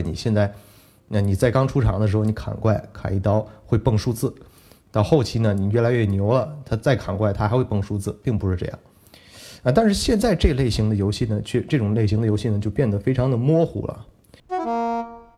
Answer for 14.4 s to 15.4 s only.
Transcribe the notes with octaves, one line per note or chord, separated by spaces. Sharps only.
F#4
E4
A#3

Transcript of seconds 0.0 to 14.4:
你现在，那你在刚出场的时候，你砍怪砍一刀会蹦数字，到后期呢，你越来越牛了，它再砍怪它还会蹦数字，并不是这样。啊，但是现在这类型的游戏呢，却这种类型的游戏呢就变得非常的模糊了。